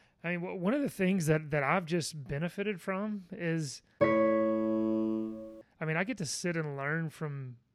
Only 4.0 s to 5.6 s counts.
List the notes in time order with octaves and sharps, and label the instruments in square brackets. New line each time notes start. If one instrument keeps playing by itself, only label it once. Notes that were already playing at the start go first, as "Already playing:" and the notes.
[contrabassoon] A2 [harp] C#5 B6